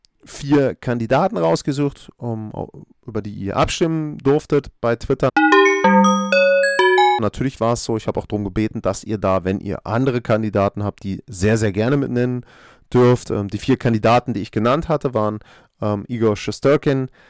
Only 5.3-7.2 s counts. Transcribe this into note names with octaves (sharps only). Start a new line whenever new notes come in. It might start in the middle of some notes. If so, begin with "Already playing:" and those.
D#4
G4
C#7
G3
D#6
C#5
G#6
F#4
G#5